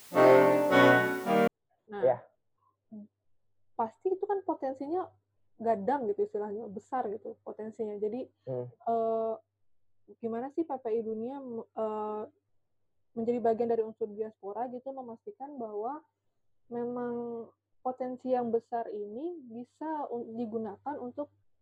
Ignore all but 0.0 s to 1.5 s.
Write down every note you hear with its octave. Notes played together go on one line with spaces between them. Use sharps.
C3 F3 A3 C4 D4 D#4
B2 F#3 A3 C#4 F#4
D#3 G3 A#3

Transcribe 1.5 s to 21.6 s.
Nah, yeah. pasti itu kan potensinya gadang gitu istilahnya, besar gitu potensinya. Jadi hmm. eh, gimana sih PPI dunia eh, menjadi bagian dari unsur diaspora gitu memastikan bahwa memang potensi yang besar ini bisa digunakan untuk